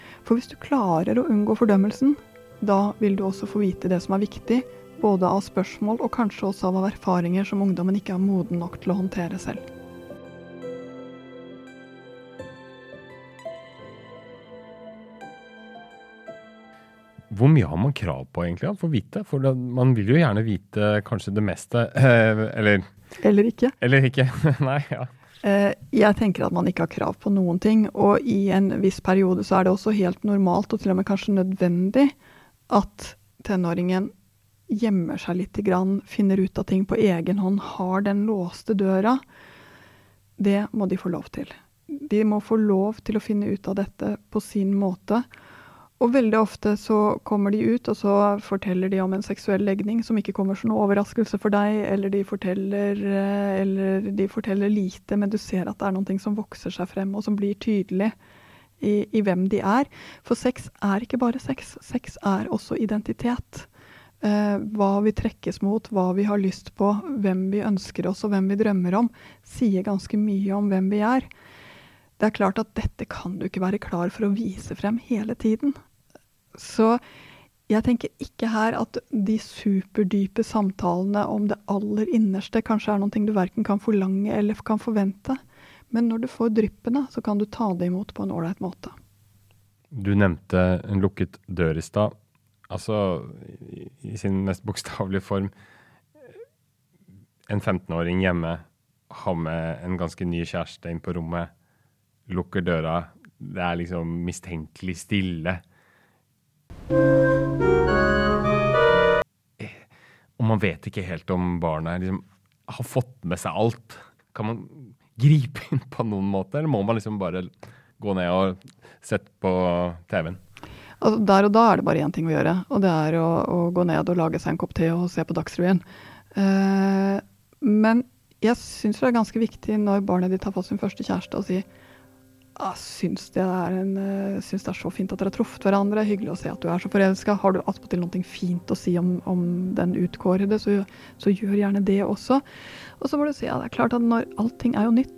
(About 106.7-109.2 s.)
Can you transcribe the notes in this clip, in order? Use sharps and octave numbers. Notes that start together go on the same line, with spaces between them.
C#3 D4 E4 C5
C2 F#4 G4 A#4
G#3 C#5 F#6
C3 D#5 D6
A#4 B4 D5 D#5
A#1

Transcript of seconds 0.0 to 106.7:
For hvis du klarer å unngå fordømmelsen, da vil du også få vite det som er viktig, både av spørsmål og kanskje også av erfaringer som ungdommen ikke er moden nok til å håndtere selv. Hvor mye har man krav på egentlig å få vite? For det, man vil jo gjerne vite kanskje det meste. eh, Eller, Eller ikke. eller ikke. Nei, ja. Eh, Jeg tenker at man ikke har krav på noen ting, og i en viss periode så er det også helt normalt, og til og med kanskje nødvendig, at tenåringen gjemmer seg litt, grann, finner ut av ting på egen hånd, har den låste døra. Det må de få lov til. De må få lov til å finne ut av dette på sin måte. Og veldig ofte så kommer de ut, og så forteller de om en seksuell legning som ikke kommer som noe overraskelse for deg, eller de forteller, eh, eller de forteller lite, men du ser at det er noe som vokser seg frem, og som blir tydelig i, i hvem de er. For sex er ikke bare sex. Sex er også identitet. Eh, hva vi trekkes mot, hva vi har lyst på, hvem vi ønsker oss og hvem vi drømmer om, sier ganske mye om hvem vi er. Det er klart at dette kan du ikke være klar for å vise frem hele tiden. Så jeg tenker ikke her at de superdype samtalene om det aller innerste kanskje er noe du verken kan forlange eller kan forvente. Men når du får dryppene, så kan du ta det imot på en ålreit måte. Du nevnte en lukket dør i stad. Altså, i, sin mest bokstavelige form En 15-åring hjemme har med en ganske ny kjæreste inn på rommet, lukker døra. Det er liksom mistenkelig stille.